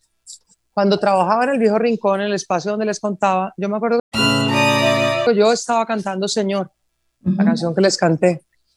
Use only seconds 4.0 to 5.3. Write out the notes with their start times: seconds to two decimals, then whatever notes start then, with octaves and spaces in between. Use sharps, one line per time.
4.14 A2 C#3 B4 E5 F6
4.49 F3 D5 A5 A#5 D#6
4.81 E5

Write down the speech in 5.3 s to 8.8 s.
que yo estaba cantando Señor, la canción que les canté.